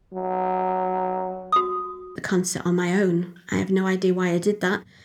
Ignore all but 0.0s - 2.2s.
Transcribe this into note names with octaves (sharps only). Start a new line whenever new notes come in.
F#3
F#4 D#6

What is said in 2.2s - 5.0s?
the concert on my own. I have no idea why i did that.